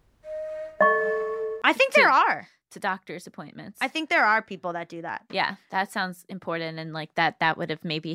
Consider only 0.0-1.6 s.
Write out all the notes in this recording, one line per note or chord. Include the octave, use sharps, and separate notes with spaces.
D#5
A4 D#5 C#6